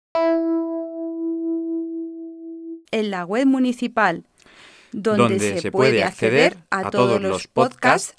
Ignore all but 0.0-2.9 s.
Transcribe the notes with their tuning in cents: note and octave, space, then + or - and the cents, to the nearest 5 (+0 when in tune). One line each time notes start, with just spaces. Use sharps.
E4 +0